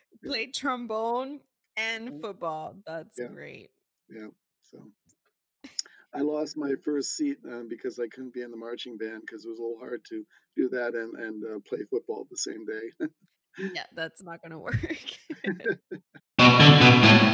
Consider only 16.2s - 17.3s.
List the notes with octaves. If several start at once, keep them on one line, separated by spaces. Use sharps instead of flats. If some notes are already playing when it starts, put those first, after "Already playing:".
B2
D3
B2
A2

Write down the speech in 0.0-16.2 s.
played trombone and football. That's yeah. great. Yeah. So I lost my first seat um, because I couldn't be in the marching band because it was a little hard to do that and and uh, play football the same day. yeah, that's not going to work.